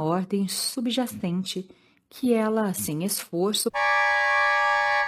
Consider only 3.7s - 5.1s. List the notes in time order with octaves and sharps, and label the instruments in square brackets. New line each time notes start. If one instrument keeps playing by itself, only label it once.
[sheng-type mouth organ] D5 G#5 A#5 B5 C#6 D6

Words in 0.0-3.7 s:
ordem subjacente que ela, sem esforço,